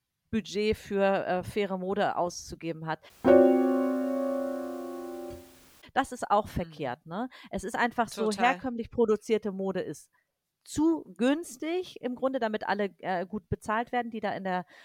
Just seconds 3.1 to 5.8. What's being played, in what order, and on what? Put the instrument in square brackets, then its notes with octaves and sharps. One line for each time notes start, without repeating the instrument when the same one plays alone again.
[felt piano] C4 F4 F#4 C#5 D5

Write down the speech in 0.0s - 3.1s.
Budget für äh, faire Mode auszugeben hat.